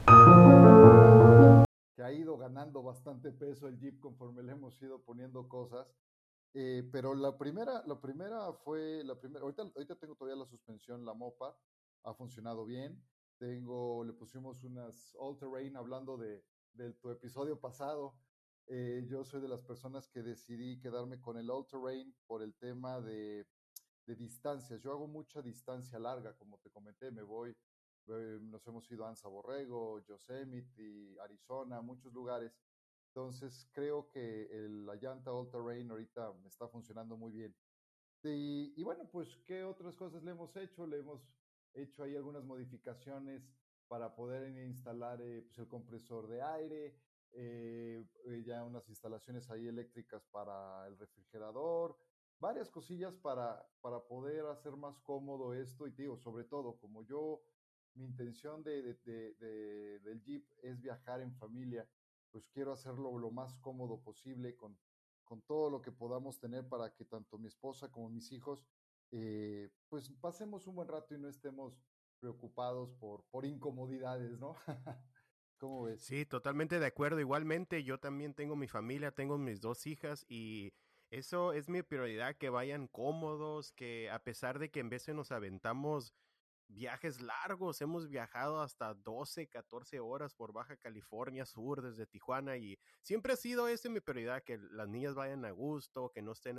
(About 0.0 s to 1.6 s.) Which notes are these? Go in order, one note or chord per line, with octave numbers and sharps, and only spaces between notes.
A#2 D#6
F3
C#4
A3
A#2
A3
A#2
C#4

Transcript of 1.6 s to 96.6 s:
que, ha ido ganando bastante peso el Jeep conforme le hemos ido poniendo cosas. Eh, pero la primera, la primera fue, la primera, ahorita, ahorita tengo todavía la suspensión, la MOPA, ha funcionado bien. Tengo, le pusimos unas all terrain hablando de, de tu episodio pasado. Eh, yo soy de las personas que decidí quedarme con el all terrain por el tema de de distancias. Yo hago mucha distancia larga, como te comenté, me voy, eh, nos hemos ido a Anza Borrego, Yosemite, Arizona, muchos lugares. Entonces creo que la llanta All Terrain ahorita me está funcionando muy bien. Y, bueno, pues, ¿qué otras cosas le hemos hecho? Le hemos hecho ahí algunas modificaciones para poder instalar eh, pues, el compresor de aire, eh, ya unas instalaciones ahí eléctricas para el refrigerador, varias cosillas para, para poder hacer más cómodo esto. Y digo, sobre todo, como yo, mi intención de, del Jeep es viajar en familia, pues quiero hacerlo lo más cómodo posible con, con todo lo que podamos tener para que tanto mi esposa como mis hijos, eh, pues pasemos un buen rato y no estemos preocupados por, por incomodidades, ¿no? ¿Cómo ves? Sí, totalmente de acuerdo. Igualmente, yo también tengo mi familia, tengo mis dos hijas y eso es mi prioridad, que vayan cómodos, que a pesar de que en veces nos aventamos viajes largos, hemos viajado hasta 12, 14 horas por Baja California Sur desde Tijuana y siempre ha sido esa mi prioridad, que las niñas vayan a gusto, que no estén